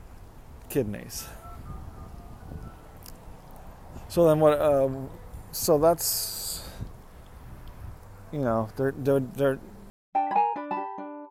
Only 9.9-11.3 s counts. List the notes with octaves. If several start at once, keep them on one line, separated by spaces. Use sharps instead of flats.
D4 G5 A5
B5
A#4 G#5 A#5
D4 B5
A5 B5
G4
D4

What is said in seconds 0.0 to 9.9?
kidneys. So then what? Uh, so that's you know they're they're they're